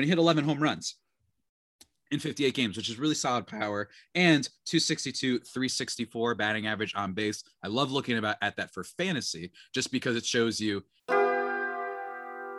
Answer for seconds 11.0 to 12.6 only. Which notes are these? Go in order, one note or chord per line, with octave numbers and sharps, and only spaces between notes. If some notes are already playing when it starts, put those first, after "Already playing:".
B3 F4 G4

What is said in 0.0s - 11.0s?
he hit 11 home runs in 58 games, which is really solid power and 262, 364 batting average on base. I love looking about at that for fantasy just because it shows you